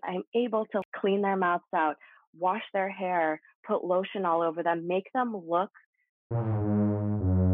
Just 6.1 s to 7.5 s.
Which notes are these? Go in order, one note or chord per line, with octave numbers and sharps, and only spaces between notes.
A#2
A2
G#2
G#2
F#2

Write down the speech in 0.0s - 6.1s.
I'm able to clean their mouths out, wash their hair, put lotion all over them, make them look